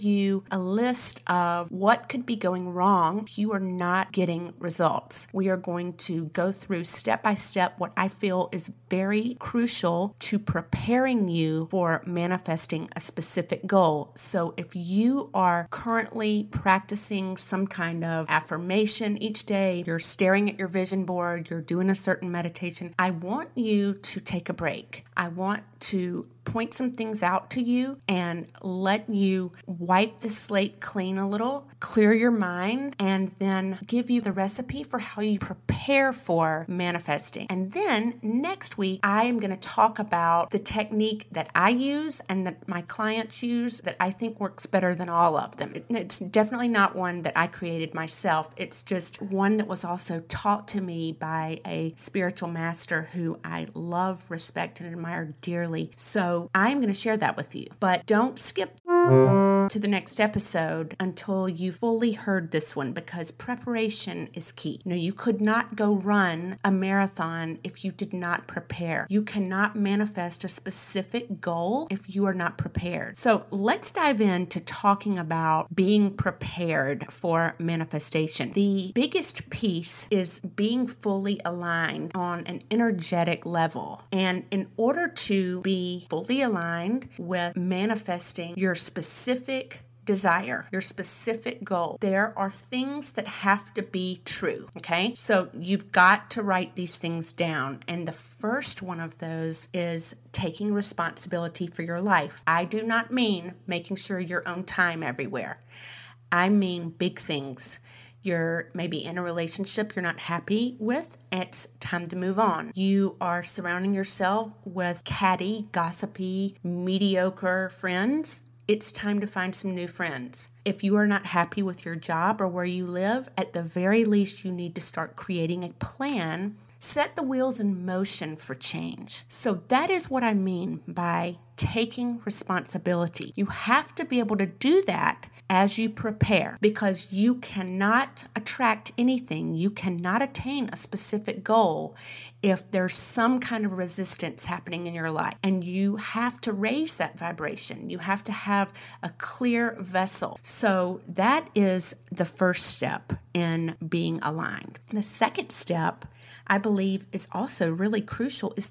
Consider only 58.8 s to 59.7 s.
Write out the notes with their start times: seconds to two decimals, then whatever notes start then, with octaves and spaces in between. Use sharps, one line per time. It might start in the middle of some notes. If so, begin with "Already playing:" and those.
58.88 F4
59.06 C3
59.26 G3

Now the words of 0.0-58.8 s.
you a list of what could be going wrong if you are not getting results. We are going to go through step by step what I feel is very crucial to preparing you for manifesting a specific goal. So, if you are currently practicing some kind of affirmation each day, you're staring at your vision board, you're doing a certain meditation, I want you to take a break. I want to point some things out to you and let you wipe the slate clean a little, clear your mind, and then give you the recipe for how you prepare for manifesting. And then next week, I am going to talk about the technique that I use and that my clients use that I think works better than all of them. It's definitely not one that I created myself, it's just one that was also taught to me by a spiritual master who I love, respect, and admire dearly. So, I'm going to share that with you. But don't skip